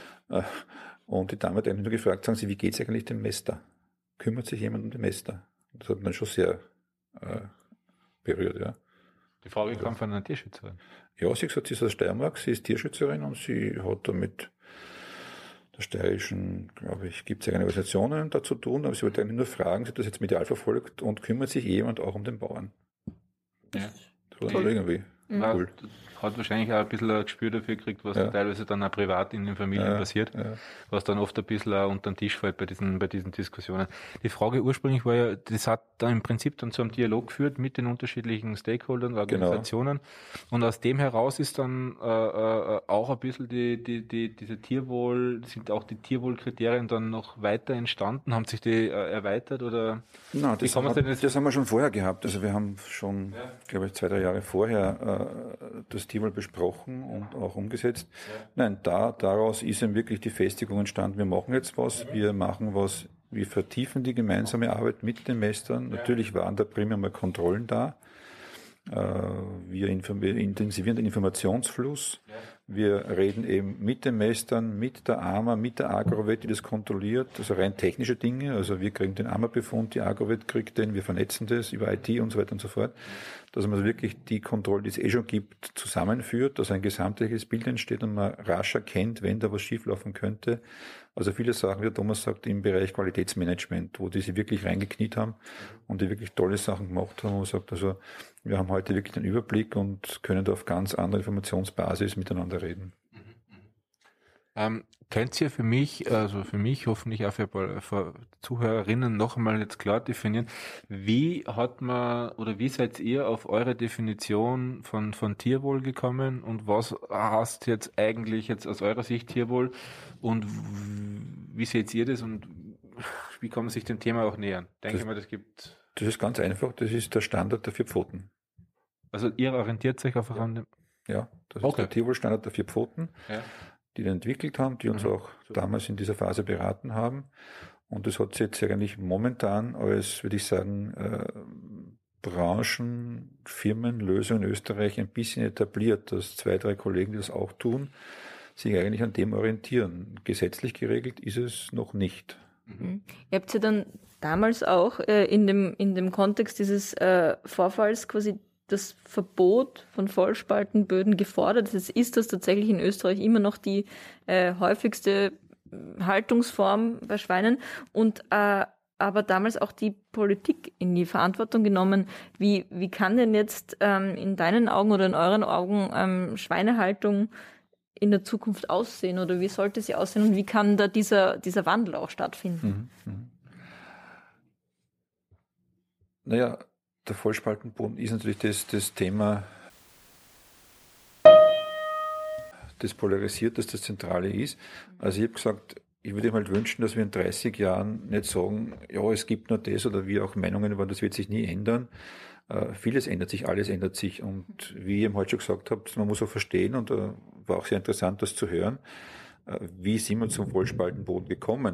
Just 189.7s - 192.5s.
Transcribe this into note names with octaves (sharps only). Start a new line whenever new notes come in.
D#5